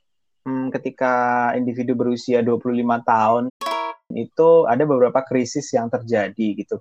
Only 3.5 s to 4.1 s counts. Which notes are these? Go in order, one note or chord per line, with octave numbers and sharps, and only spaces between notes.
E4 A#4 C#5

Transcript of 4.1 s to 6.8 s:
itu ada beberapa krisis yang terjadi gitu